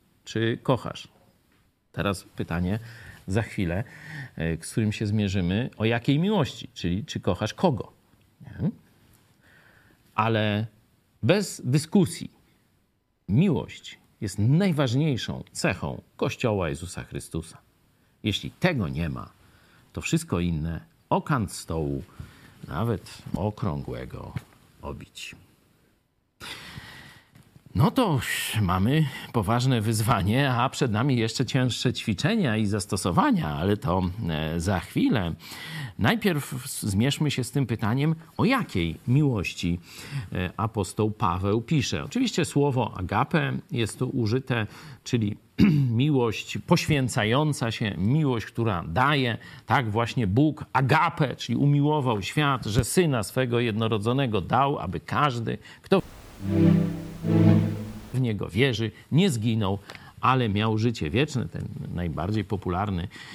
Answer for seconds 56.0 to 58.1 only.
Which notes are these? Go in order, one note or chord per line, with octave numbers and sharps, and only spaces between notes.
G2 E3 G3
G#2 E3 A3